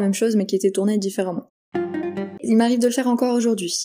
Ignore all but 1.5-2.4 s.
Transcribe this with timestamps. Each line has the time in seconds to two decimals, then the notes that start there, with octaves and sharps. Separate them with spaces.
1.74 G2 F3 F4
1.94 D#4
2.03 F4
2.17 G3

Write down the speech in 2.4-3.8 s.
Il m'arrive de le faire encore aujourd'hui.